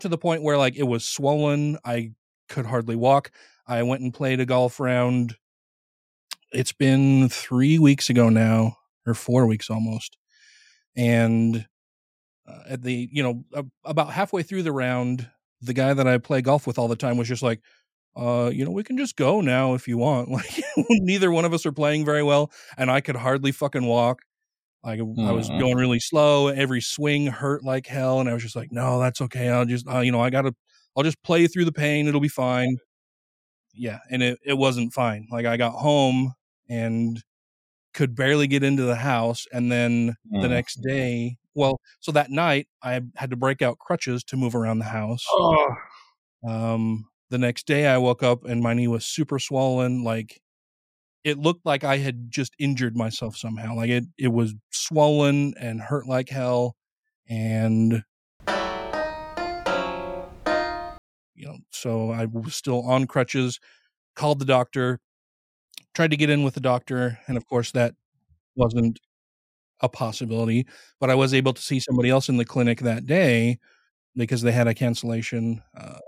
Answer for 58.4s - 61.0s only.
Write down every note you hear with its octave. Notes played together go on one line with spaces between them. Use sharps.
F#3 G3 A3 E4 F#4
D#4
F4
F3 F#3 C#4 E4
D#4 F4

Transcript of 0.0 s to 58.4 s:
to the point where like it was swollen. I could hardly walk. I went and played a golf round. It's been three weeks ago now, or four weeks almost. And uh, at the you know about halfway through the round, the guy that I play golf with all the time was just like, uh, you know, we can just go now if you want. Like neither one of us are playing very well, and I could hardly fucking walk. Like I was Mhm. going really slow. Every swing hurt like hell, and I was just like, no, that's okay. I'll just, uh, you know, I gotta, I'll just play through the pain. It'll be fine. Yeah, and it it wasn't fine. Like I got home and could barely get into the house, and then the Mm. next day, well, so that night I had to break out crutches to move around the house. Oh, Um, the next day I woke up and my knee was super swollen. Like it looked like I had just injured myself somehow. Like it, it was swollen and hurt like hell. And,